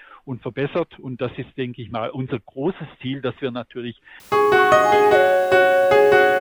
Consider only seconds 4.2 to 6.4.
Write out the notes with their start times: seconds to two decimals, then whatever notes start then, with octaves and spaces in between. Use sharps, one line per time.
4.32 G#4 C#6
4.52 F#4
4.58 C#6
4.72 D#5
4.85 G#5
4.92 G#4
5.11 F#4 D#5
5.15 C#5
5.52 F#4
5.91 G#4
6.12 F#4